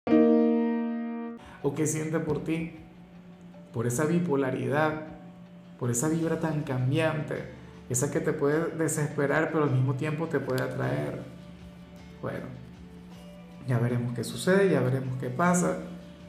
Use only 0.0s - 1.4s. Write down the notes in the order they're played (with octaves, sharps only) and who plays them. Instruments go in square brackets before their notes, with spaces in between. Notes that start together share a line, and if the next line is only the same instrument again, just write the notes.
[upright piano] A#3 D#4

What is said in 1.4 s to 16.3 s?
o qué siente por ti. Por esa bipolaridad por esa vibra tan cambiante, esa que te puede desesperar pero al mismo tiempo te puede atraer. Bueno, ya veremos qué sucede, ya veremos qué pasa.